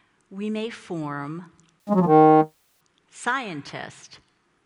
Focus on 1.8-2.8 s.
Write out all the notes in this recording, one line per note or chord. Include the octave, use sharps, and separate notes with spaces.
G#3
F#3
F3
D#3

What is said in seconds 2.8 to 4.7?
scientist.